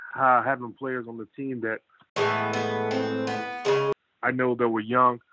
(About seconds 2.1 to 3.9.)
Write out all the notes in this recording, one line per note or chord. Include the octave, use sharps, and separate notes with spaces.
A2 E3 G#3 B3
B3
C4
B3
C#3 F3 G#3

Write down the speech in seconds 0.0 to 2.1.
uh, having players on the team that